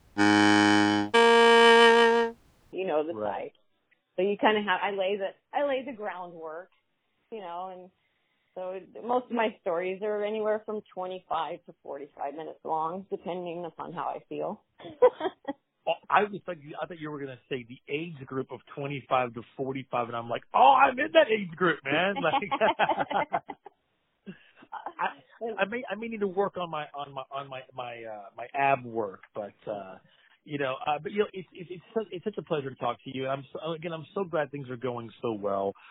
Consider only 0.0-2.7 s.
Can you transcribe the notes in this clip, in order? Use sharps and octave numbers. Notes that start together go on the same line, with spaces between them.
G#2
A#3